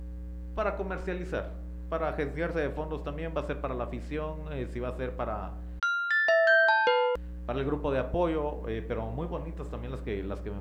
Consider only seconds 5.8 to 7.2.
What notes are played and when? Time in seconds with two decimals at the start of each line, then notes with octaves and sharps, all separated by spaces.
5.83 F6
6.11 A6
6.28 E5
6.47 G6
6.68 A5
6.87 B4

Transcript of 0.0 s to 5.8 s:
para comercializar, para agenciarse de fondos también. Va a ser para la afición, eh, si va a ser para,